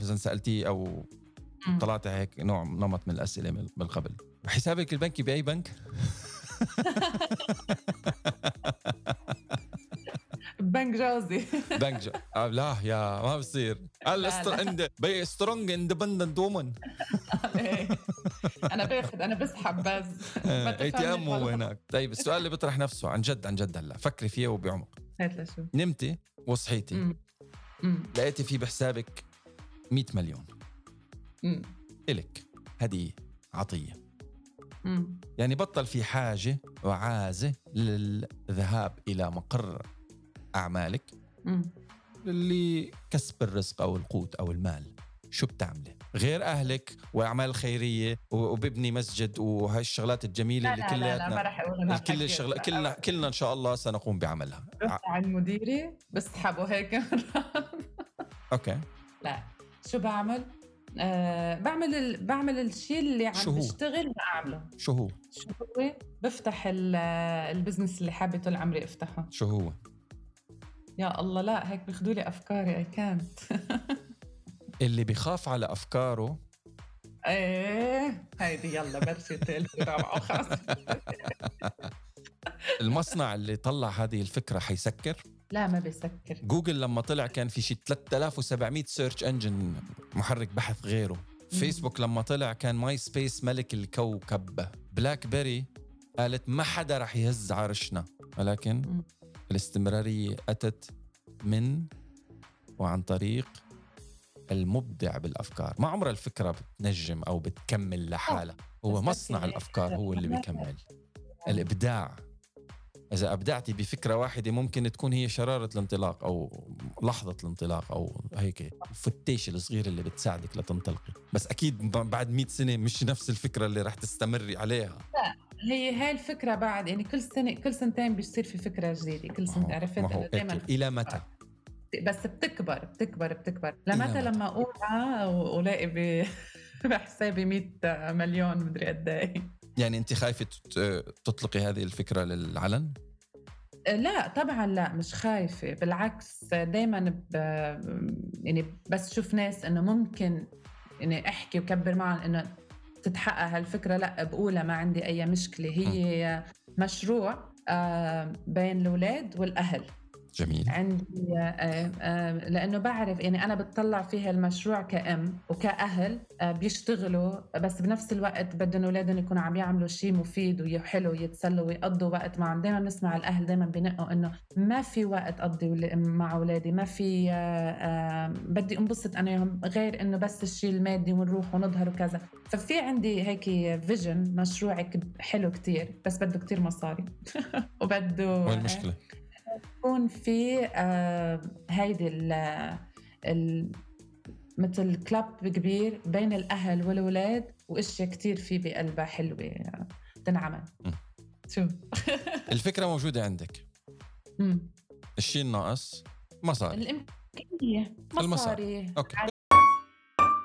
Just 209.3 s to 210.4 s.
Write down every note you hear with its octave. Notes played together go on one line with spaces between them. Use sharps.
C#6
D6